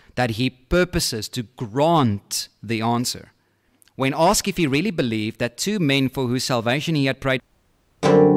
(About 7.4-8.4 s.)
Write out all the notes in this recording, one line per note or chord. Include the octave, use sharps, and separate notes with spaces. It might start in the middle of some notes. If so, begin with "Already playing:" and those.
F#2 D3 G3 C4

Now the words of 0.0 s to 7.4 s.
that He purposes to grant the answer. When asked if he really believed that two men for whose salvation he had prayed